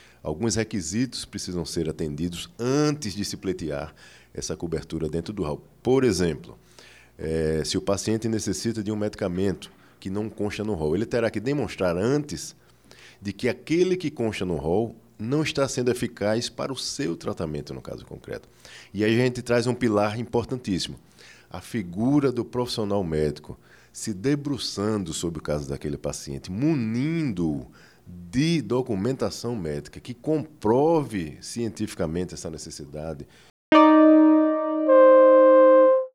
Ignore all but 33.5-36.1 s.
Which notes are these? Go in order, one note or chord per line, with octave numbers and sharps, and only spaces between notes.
D#4 D5
C5